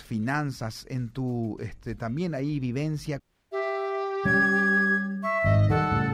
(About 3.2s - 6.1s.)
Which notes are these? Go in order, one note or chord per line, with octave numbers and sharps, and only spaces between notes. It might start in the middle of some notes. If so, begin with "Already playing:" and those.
G4 E5
G3 C#4 G#6
E5 C#6
G#1 G#2 D#5
D#3 G3 A4 F#5
A2 C#3 G3